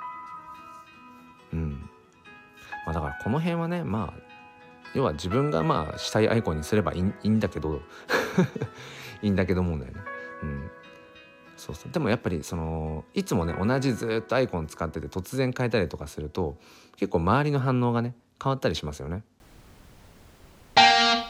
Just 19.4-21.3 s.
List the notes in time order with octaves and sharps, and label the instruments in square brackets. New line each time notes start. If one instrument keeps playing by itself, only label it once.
[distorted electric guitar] A#3 [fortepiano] G5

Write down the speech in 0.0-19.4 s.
うんまあだからこの辺はねまあ要は自分がまあしたいアイコンにすればいいいんだけどいいんだけど思うんだよね。うん、そうそうでもやっぱりそのいつもね同じずっとアイコン使ってて突然変えたりとかすると結構周りの反応がね変わったりしますよね